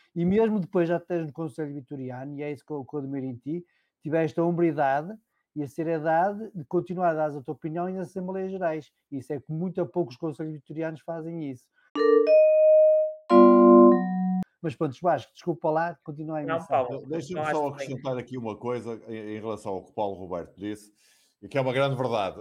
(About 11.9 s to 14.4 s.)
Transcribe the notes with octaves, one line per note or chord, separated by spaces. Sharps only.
D4 A4 A#4
D#5
G3 B3 F4 D5 F5 C6
F#3